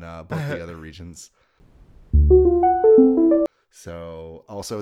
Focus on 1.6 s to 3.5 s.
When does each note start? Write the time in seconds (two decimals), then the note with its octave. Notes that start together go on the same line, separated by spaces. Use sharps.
2.13 D2
2.30 F#4
2.45 F4
2.63 F#5
2.84 A4
2.98 C4
3.17 E4
3.31 D5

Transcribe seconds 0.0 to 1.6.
uh, both the other regions.